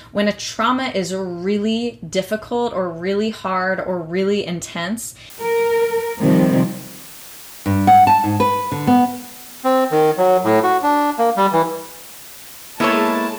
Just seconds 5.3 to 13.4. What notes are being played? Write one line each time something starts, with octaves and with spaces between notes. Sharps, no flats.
A#4
C3 D#3 F3 G3 C4
G2
F#5
A5
G#2
B4
D3
B3
C4
D#3
F#3
A2
F#4
D4
A#3
G3
E3
G#3 A#3 B3 E4 A4 C#5 A5